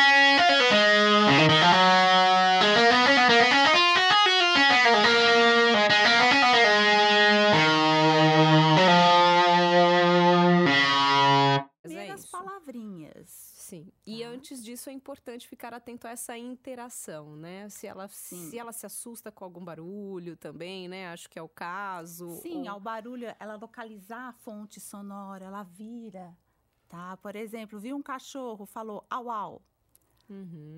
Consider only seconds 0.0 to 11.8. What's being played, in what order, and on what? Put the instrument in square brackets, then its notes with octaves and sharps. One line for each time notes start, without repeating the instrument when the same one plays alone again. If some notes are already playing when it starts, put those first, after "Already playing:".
Already playing: [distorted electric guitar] C#4
F4
C#4
B3
G#3
C#3
D#3
D#3
F3
F#3
G#3
A#3
B3
C#4
B3
A#3
B3
C#4
D#4
F4
F#4
G#4
F#4
F4
C#4
B3
A#3
G#3
A#3
G#3
G#3
A#3
B3
C#4
B3
A#3
G#3
D#3
F#3
F3
C#3